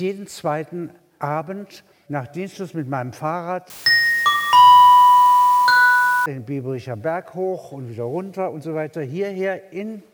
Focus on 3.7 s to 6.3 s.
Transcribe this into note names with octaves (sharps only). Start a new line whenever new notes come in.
A#6
D6
B5
F#6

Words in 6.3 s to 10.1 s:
den Biebricher Berg hoch und wieder runter und so weiter hierher in